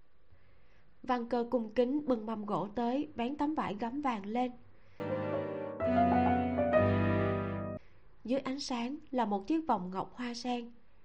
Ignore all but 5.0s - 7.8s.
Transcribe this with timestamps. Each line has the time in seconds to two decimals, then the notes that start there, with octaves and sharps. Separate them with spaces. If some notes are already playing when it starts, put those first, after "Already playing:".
Already playing: G#2 D#3 G3 A#3 D4 B4
5.10 C5
5.33 C#5
5.80 F2 C#3 F#3 B3 E5
5.96 F5
6.12 F#5
6.26 F#5
6.58 D5
6.73 G1 G2 E3 G3 B3 D#5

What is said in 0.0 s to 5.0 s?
Văn cơ cung kính bưng mâm gỗ tới, vén tấm vải gấm vàng lên.